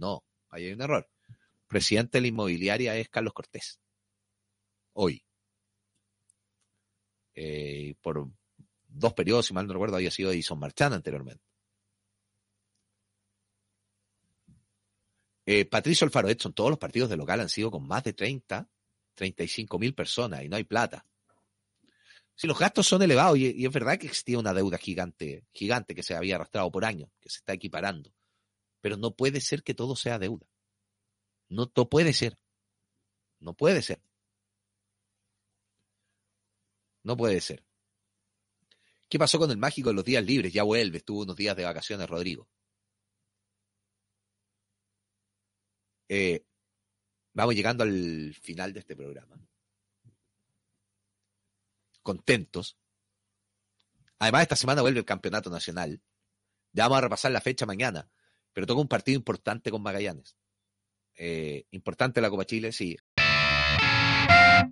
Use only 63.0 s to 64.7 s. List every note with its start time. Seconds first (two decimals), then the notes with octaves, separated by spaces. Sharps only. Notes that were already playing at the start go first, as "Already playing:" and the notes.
63.18 D5 E5
63.79 C#4 A4
64.29 F#2 C4 F5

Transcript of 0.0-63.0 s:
No, ahí hay un error. Presidente de la inmobiliaria es Carlos Cortés. Hoy. Eh, por dos periodos, si mal no recuerdo, había sido Edison Marchán anteriormente. Eh, Patricio Alfaro Edson, todos los partidos de local han sido con más de 30, 35 mil personas y no hay plata. Si los gastos son elevados y, y, es verdad que existía una deuda gigante, gigante que se había arrastrado por años, que se está equiparando, pero no puede ser que todo sea deuda. No, no puede ser. No puede ser. No puede ser. ¿Qué pasó con el mágico de los días libres? Ya vuelve, estuvo unos días de vacaciones, Rodrigo. Eh, vamos llegando al final de este programa. Contentos. Además, esta semana vuelve el campeonato nacional. Ya vamos a repasar la fecha mañana, pero toca un partido importante con Magallanes. Eh, importante la Copa Chile, sí.